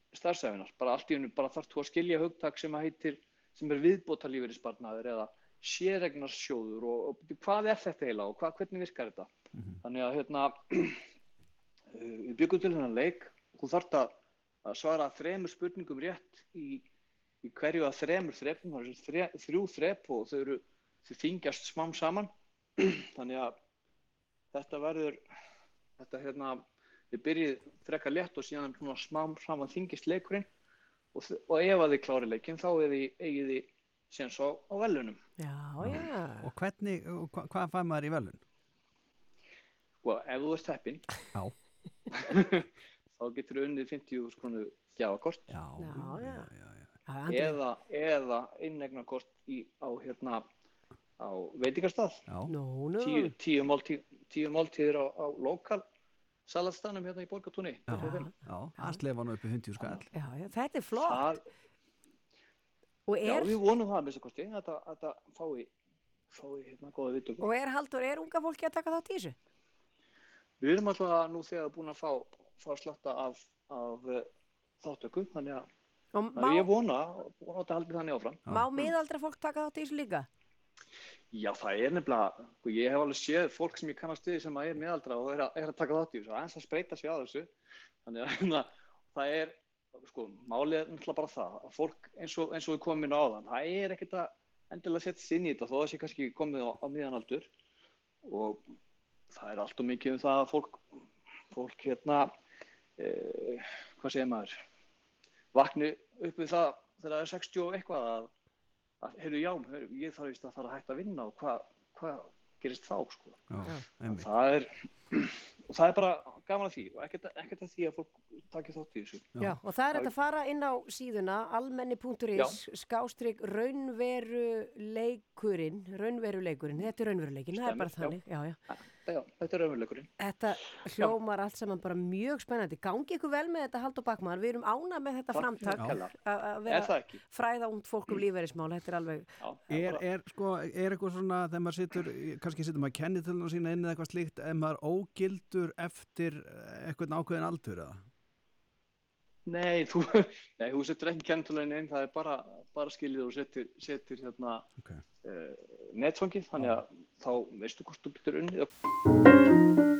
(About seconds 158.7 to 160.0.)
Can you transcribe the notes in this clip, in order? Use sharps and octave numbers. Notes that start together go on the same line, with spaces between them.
C6
B1 G#2
G2 C#4 C5 C#5 F6 A#6
F3 D#4
D4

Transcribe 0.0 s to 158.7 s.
starfsæfinar, bara allt í hennu bara þarf þú að skilja hugtak sem að heitir sem er viðbóta lífeyrisbarnaður eða sérregnarsjóður og, og hvað er þetta eiginlega og hvað, hvernig virkar þetta? Þannig að hérna uh, við byggum til hennan leik. Og þú þarft að, svara þremur spurningum rétt í, í hverju að þremur þrepum, þre, þrjú þrep og þau eru þau þingjast smám saman. Þannig að þetta verður þetta hérna þið byrjið frekar létt og síðan svona smá saman þingist leikurinn. Og, og ef að þið klári leikinn þá er þið, eigið þið séns á, á velunum. Já, já. Og hvernig, og hva, hvað fær maður í velun? Og ef þú ert heppinn, Já. þá getur þú unnið 50 skronu gjafakort. Já, já, já. Eða, eða innegnarkort í, á hérna, á veitingarstað. Já. Nú, nú. Tíu, tíu, máltíð, tíu máltíðir á, á lokal salatstanum hérna í Borgatúni. Já, já, það slefa nú upp í 50 skall. Já, já, þetta er flott. Það, Og já, er, við vonum það að mista kosti, þetta, þetta fái, fái hérna góða viðtöku. og er Haldur, er unga fólki að taka þátt í þessu? Við erum alltaf nú þegar búin að fá, fá slatta af, af uh, þáttöku, þannig að Og að ég vona, vona að þetta haldi þannig áfram. Má miðaldra fólk taka þátt í þessu líka? Já, það er nefnilega, sko, ég hef alveg séð fólk sem ég kannast við sem að er miðaldra og er að, er að taka þátt í þessu, aðeins að spreita sig á þessu. Þannig að hérna, það er, sko, málið er náttúrulega bara það, að fólk eins og, eins og við komum inn á áðan, það er ekkert að endilega setja sig inn í þetta þó það sé kannski komið á, á miðanaldur. Og það er allt og mikið um það að fólk, fólk hérna, eh, hvað segir maður, vakni upp við það þegar það er 60 og eitthvað að, að heyrðu já, heyrðu, ég þarf víst að fara að hætta að vinna og hvað hva gerist þá sko. Já, það er og það er bara gaman að því og ekkert, ekkert að því að fólk takir þátt í þessu. Já, og það er hægt að fara inn á síðuna almenni.is skástrygg raunveruleikurinn raunveruleikurinn, þetta er raunveruleikin það er bara þannig, já, já. Já, þetta er raunveruleikurinn. Þetta hljómar allt saman bara mjög spennandi. Gangi ykkur vel með þetta Haldur Bakmann við erum ána með þetta framtak að að Er það vera fræða ungd fólk um lífeyrismál, þetta er alveg Er, er, sko, er eitthvað svona þegar maður situr, kannski situr maður kennitölu sína inn eða eitthvað slíkt, ógildur eftir eitthvað ákveðin aldur eða? Nei, þú, nei, þú setur ekki kentulegin inn, það er bara, bara skiljið og setur, setur hérna okay. uh, netfangið, þannig að þá veistu hvort þú byttur unnið eða